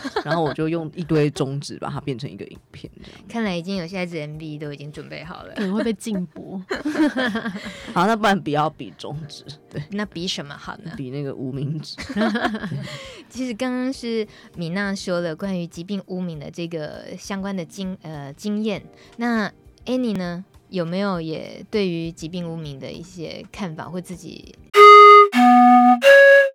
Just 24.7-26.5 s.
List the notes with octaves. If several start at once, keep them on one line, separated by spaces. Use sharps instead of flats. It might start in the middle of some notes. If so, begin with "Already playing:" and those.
G#4
B3
C#5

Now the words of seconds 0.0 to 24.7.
然后我就用一堆中指把它变成一个影片，这样。看来已经有下一支 MV 都已经准备好了，可能会被禁播。好，那不然不要比中指，对，那比什么好呢？比那个无名指。其实刚刚是米娜说了关于疾病污名的这个相关的经呃经验，那 Annie 呢？有没有也对于疾病污名的一些看法或自己